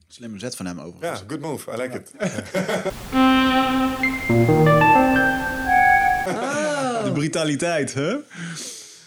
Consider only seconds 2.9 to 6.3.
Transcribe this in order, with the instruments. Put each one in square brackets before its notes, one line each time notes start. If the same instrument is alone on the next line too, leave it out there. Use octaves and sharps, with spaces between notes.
[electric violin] C4
[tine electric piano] C7
A#2
D#3
D5
A5
C4
G6
[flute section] F#5 G5 G#6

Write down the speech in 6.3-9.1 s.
De brutaliteit, hè?